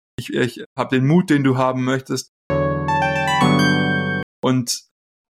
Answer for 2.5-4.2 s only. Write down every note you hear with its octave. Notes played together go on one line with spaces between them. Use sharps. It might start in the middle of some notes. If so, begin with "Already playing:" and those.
Already playing: E2 D3 F#3 C#5
A5
G5
A5
B5
G2 D3 F#3 B3 C#6
G6